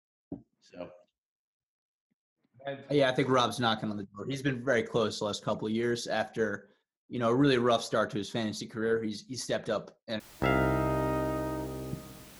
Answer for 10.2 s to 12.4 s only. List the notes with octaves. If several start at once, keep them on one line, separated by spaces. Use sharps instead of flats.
C2 D#4 E5 F5